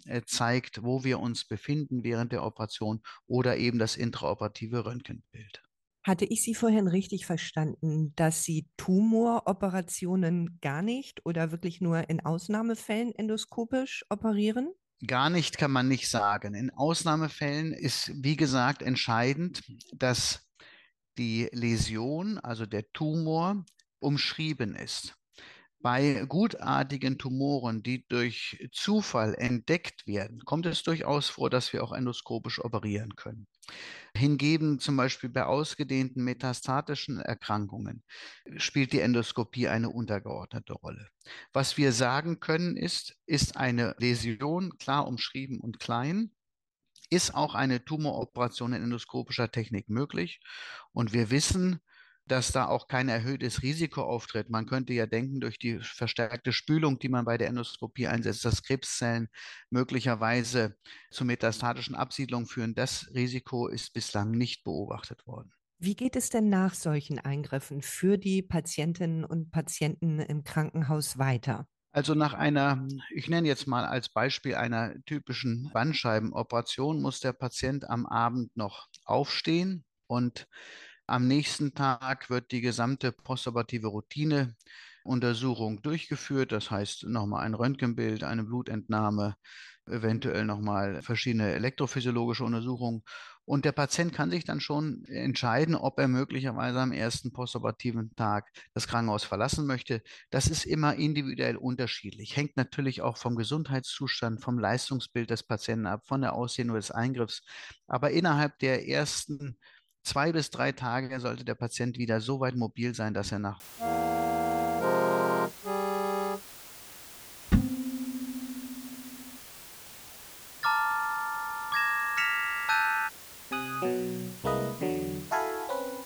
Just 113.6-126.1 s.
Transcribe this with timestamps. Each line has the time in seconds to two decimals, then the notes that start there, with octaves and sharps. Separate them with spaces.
113.80 E2 A#3
114.79 C3 F3 G#3 A#4
115.65 G3 G#4
117.52 B3 C4
120.63 A5 A#5 D6 F6 A6
121.72 D6 G#6 A#6 E7
122.17 F6 A#6 B6 C#7 E7 F7
122.69 A5 E6 F#6 G6 A6 D#7
123.51 C3 G#5 D#6 F#6
123.82 B2 F#3
124.44 C2 G#3 A#3 E4 B4 D#5
124.80 E2 D3 F#3
125.31 E4 F#4 A4 F5 G#5 B5
125.69 C4 C#4 B4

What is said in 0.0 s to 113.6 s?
äh, zeigt, wo wir uns befinden während der Operation oder eben das intraoperative Röntgenbild. Hatte ich Sie vorhin richtig verstanden, dass Sie Tumoroperationen gar nicht oder wirklich nur in Ausnahmefällen endoskopisch operieren? Gar nicht kann man nicht sagen. In Ausnahmefällen ist, wie gesagt, entscheidend, dass die Läsion, also der Tumor, umschrieben ist. Bei gutartigen Tumoren, die durch Zufall entdeckt werden, kommt es durchaus vor, dass wir auch endoskopisch operieren können. Hingegen zum Beispiel bei ausgedehnten metastatischen Erkrankungen spielt die Endoskopie eine untergeordnete Rolle. Was wir sagen können ist, ist eine Läsion klar umschrieben und klein, ist auch eine Tumoroperation in endoskopischer Technik möglich. Und wir wissen, dass da auch kein erhöhtes Risiko auftritt. Man könnte ja denken, durch die verstärkte Spülung, die man bei der Endoskopie einsetzt, dass Krebszellen möglicherweise zu metastatischen Absiedlungen führen. Das Risiko ist bislang nicht beobachtet worden. Wie geht es denn nach solchen Eingriffen für die Patientinnen und Patienten im Krankenhaus weiter? Also nach einer, ich nenne jetzt mal als Beispiel einer typischen Bandscheibenoperation, muss der Patient am Abend noch aufstehen und am nächsten Tag wird die gesamte postoperative Routineuntersuchung durchgeführt. Das heißt nochmal ein Röntgenbild, eine Blutentnahme, eventuell nochmal verschiedene elektrophysiologische Untersuchungen. Und der Patient kann sich dann schon entscheiden, ob er möglicherweise am ersten postoperativen Tag das Krankenhaus verlassen möchte. Das ist immer individuell unterschiedlich. Hängt natürlich auch vom Gesundheitszustand, vom Leistungsbild des Patienten ab, von der Ausdehnung des Eingriffs. Aber innerhalb der ersten zwei bis drei Tage sollte der Patient wieder so weit mobil sein, dass er nach